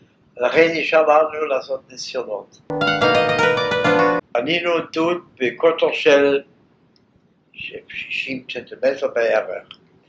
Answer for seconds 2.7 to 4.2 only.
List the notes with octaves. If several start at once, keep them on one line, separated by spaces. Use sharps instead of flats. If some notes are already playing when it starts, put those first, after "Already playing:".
Already playing: D#3 B3 D4
F5
F#5
B2 A#3 D#4 F5
D#5
D#5
A#4 B4
D5
B4
F3 B3 D4 F4
F#4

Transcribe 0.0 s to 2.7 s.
לכן נשאר לנו לעשות ניסיונות.